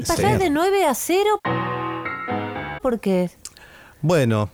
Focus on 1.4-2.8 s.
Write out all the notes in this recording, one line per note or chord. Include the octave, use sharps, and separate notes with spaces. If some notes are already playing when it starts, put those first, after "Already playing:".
E2 B2 F#3 C6 A#6
E6 F6 A#6 C7 C#7
G#2 G#3 B3
D2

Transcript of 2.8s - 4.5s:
porque Bueno,